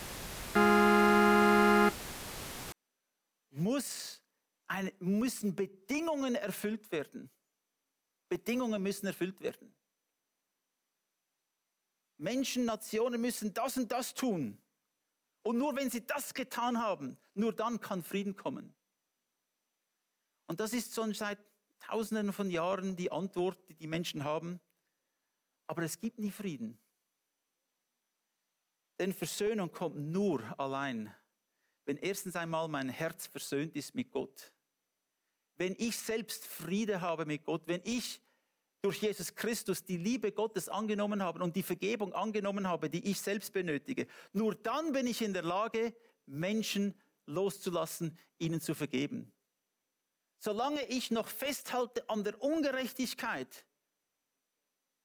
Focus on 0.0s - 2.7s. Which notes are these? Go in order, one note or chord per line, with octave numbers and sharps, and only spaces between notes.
G#3 F4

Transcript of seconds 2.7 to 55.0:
muss eine, müssen Bedingungen erfüllt werden. Bedingungen müssen erfüllt werden. Menschen, Nationen müssen das und das tun. Und nur wenn sie das getan haben, nur dann kann Frieden kommen. Und das ist schon seit Tausenden von Jahren die Antwort, die die Menschen haben. Aber es gibt nie Frieden. Denn Versöhnung kommt nur allein, wenn erstens einmal mein Herz versöhnt ist mit Gott. Wenn ich selbst Friede habe mit Gott, wenn ich durch Jesus Christus die Liebe Gottes angenommen habe und die Vergebung angenommen habe, die ich selbst benötige, nur dann bin ich in der Lage, Menschen loszulassen, ihnen zu vergeben. Solange ich noch festhalte an der Ungerechtigkeit,